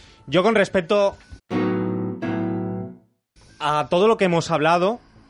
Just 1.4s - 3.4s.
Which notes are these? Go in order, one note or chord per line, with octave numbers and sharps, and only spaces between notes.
A2 F#3 B3 D#4
B1 A2 F#3 B3 E4